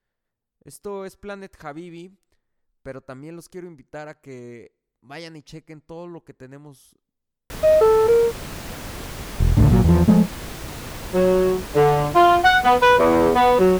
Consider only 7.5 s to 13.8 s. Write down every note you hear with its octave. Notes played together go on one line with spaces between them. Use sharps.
D#5
A4
A#4
E1
G#1 C#2 A2 D3
G#1 A#2 F#3
E2 F3
F3 G#3 A3
F#3
D3
F4
F#5
B3
B4
E2
B3
F#3